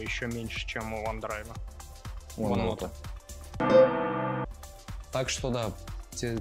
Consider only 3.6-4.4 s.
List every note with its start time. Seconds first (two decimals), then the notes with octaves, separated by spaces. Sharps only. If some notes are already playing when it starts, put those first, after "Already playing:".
Already playing: C2 C3 D#3 B3 D4
3.70 C5